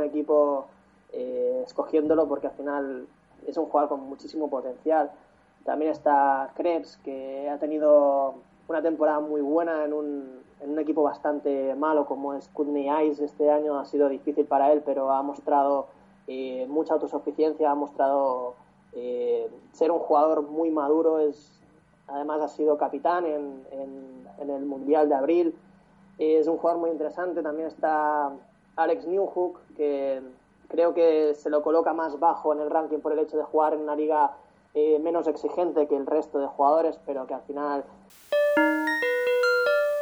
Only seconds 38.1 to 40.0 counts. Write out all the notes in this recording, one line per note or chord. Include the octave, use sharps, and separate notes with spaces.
D5
D#4
A#6
B4
B4
F6
D5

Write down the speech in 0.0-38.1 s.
equipo eh, escogiéndolo porque al final es un jugador con muchísimo potencial. También está Krebs, que ha tenido una temporada muy buena en un, en un equipo bastante malo como es Kudney Ice este año. Ha sido difícil para él, pero ha mostrado eh, mucha autosuficiencia, ha mostrado eh, ser un jugador muy maduro. Es, además ha sido capitán en, en, el Mundial de Abril. Es un jugador muy interesante. También está Alex Newhook, que creo que se lo coloca más bajo en el ranking por el hecho de jugar en una liga eh, menos exigente que el resto de jugadores, pero que al final